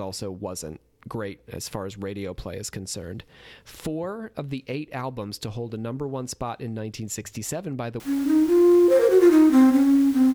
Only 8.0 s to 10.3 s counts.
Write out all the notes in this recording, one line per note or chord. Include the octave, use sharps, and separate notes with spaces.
C#4
D#4
F4
C5
A#4
F#4
F4
D#4
C4
C#4
C4